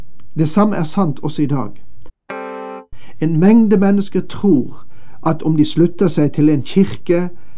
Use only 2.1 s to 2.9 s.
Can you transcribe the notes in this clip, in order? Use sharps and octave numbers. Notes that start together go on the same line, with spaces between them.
G3 C4 A4